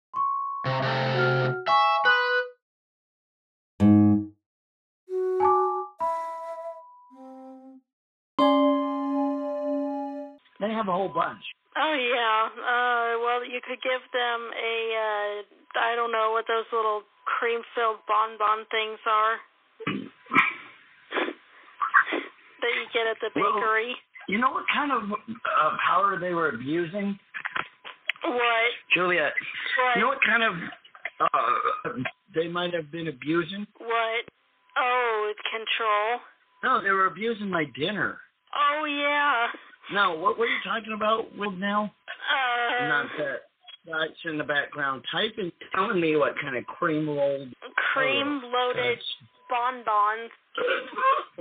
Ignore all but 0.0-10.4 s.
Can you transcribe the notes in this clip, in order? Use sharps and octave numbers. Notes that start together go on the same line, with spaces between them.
C6 C#6
C3
C3 A3
F#4 F#5 F6
E5 G#5 C#6
B4 C6 D#6 F#6
G#2
F#4
G#5 A5 D6
E5 B5
C4
C#4 D5 G#5 C6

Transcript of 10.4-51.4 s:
They have a whole bunch. Oh yeah. Uh, well, you could give them a uh, I don't know what those little cream-filled bonbon things are that you get at the Well, bakery. You know what kind of uh, power they were abusing, What? Juliet? What? You know what kind of uh, they might have been abusing? What? Oh, it's control. No, they were abusing my dinner. Oh yeah. No, what were you talking about with now? Uh, Not that that's in the background typing, telling me what kind of cream rolled. cream-loaded bonbons.